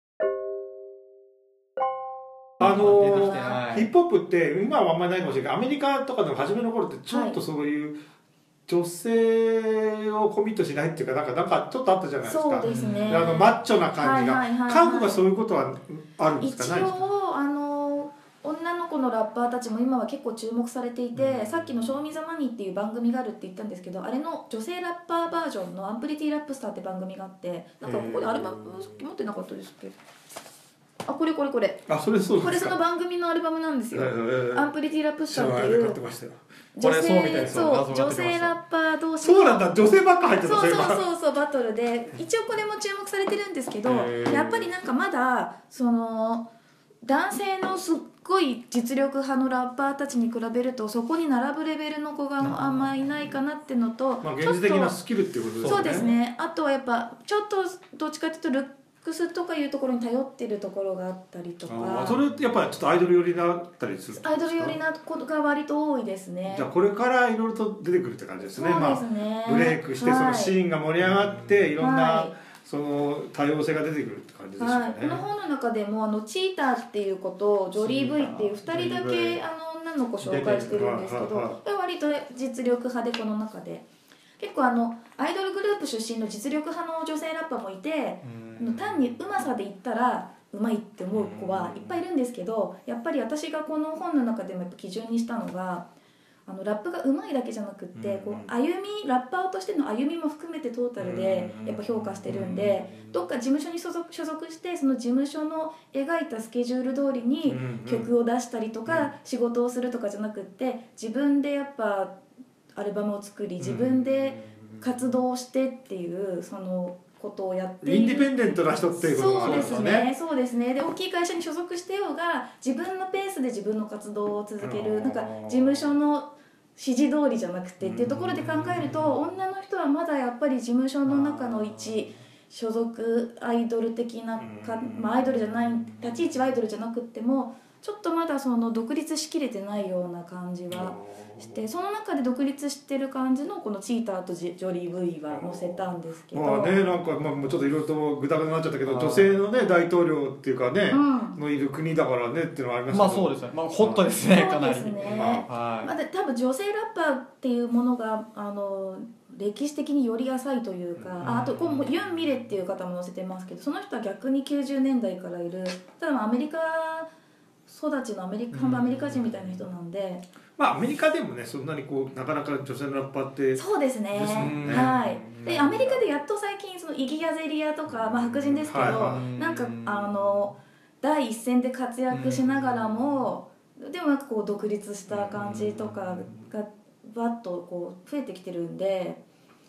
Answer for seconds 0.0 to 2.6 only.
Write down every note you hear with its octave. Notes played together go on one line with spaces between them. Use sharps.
G4 C5 D#5
C5 G5 C6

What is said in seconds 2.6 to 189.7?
あの出てきてない。ヒップホップって今はあんまりないかもしれないけどアメリカとかの初めの頃ってちょっとそういう女性をコミットしないっていうかなんかなんかちょっとあったじゃないですか。そうですね。あのマッチョな感じが、はいはいはいはい韓国はそういうことはあるんです一かないですか？応あの女の子のラッパーたちも今は結構注目されていて、うん。さっきの「Show Me the Money っていう番組があるって言ったんですけどあれの女性ラッパーバージョンの「Unpretty Rapstar」って番組があってなんかここでアルバム 持ってなかったですっけ？あこれこれこれ。あそれそうこれですか。その番組のアルバムなんですよ。ええ「Unpretty Rapstar」っていう。買ってましたよ。これそう女性ラッパー同士そうなんだ。女性ばっか入ってたそうそう今そうそうバトルで。一応これも注目されてるんですけどやっぱりなんかまだその男性のすっごい実力派のラッパーたちに比べるとそこに並ぶレベルの子があんまいないかなってのと、まあちょっと現実的なスキルっていうことですね。そうですね。あとはやっぱちょっとどっちかっていうとルックスとかいうところに頼ってるところがあったりとか。それってやっぱりちょっとアイドル寄りになったりするアイドル寄りなことが割と多いですね。じゃあこれからいろいろと出てくるって感じですね。ですね、ブレイクしてそのシーンが盛り上がってい。ろんなはい。その多様性が出てくるって感じですよはい、このね。本の中でもあのチーターっていう子とジョリー・ブイっていう2人だけあの女の子紹介してるんですけど割と実力派でこの中で 結構あのアイドルグループ出身の実力派の女性ラッパーもいてあの単にうまさで言ったらうまいって思う子はいっぱいいるんですけどやっぱり私がこの本の中でもやっぱ基準にしたのがあのラップがうまいだけじゃなくってこう歩みラッパーとしての歩みも含めてトータルでやっぱ評価してるんでどっか事務所に所属所属してその事務所の描いたスケジュール通りに曲を出したりとか仕事をするとかじゃなくって自分でやっぱアルバムを作り自分で活動してっていうそのことをやってインディペンデントな人っていうことでるんですすね。ねそうですね。で大きい会社に所属してようが自分のペースで自分の活動を続けるなんか事務所の指示通りじゃなくてっていうところで考えると女の人はまだやっぱり事務所の中の一所属アイドル的なか、まあ、アイドルじゃない立ち位置はアイドルじゃなくってもちょっとまだその独立しきれてないような感じはしてその中で独立してる感じのこのチーターとジジョリー・ブイは載せたんですけど、まあねなんかまあもうちょっといろいろとグダグダになっちゃったけど女性のね大統領っていうかね、うん。のいる国だからねっていうのはありますまあそうですね。まあホットですね。かなり。そうですね。はまだ多分女性ラッパーっていうものがあの 歴史的により浅いというか、ああとこうユン・ミレっていう方も載せてますけどその人は逆に90年代からいる。ただアメリカ育ちのアメリカ半分アメリカ人みたいな人なんで、まあアメリカでもねそんなにこうなかなか女性のラッパーってそうですね。ね。はい。うん。でアメリカでやっと最近そのイギアゼリアとか、まあ、白人ですけど、はいはい。なんかあの第一線で活躍しながらも、でもなんかこう独立した感じとかがバッとこう増えてきてるんで